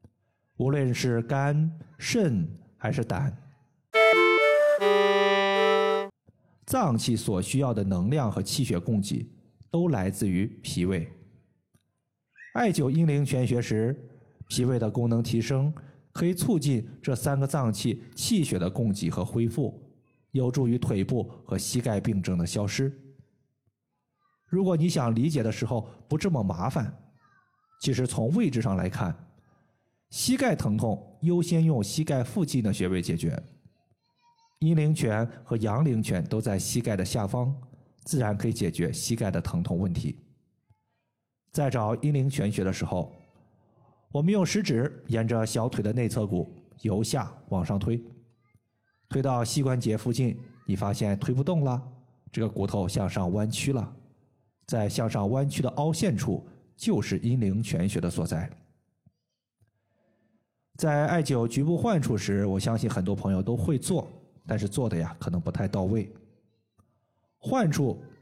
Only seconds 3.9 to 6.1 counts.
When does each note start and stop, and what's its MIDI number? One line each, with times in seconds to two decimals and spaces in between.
3.95 4.53 69
3.95 4.13 76
4.15 4.38 65
4.40 4.79 74
4.81 6.03 55
4.81 5.33 68
5.55 5.96 69